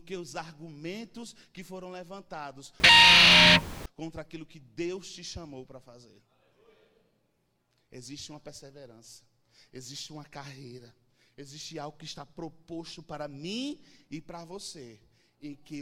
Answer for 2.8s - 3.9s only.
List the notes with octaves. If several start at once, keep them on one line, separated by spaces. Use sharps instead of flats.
F2 A#5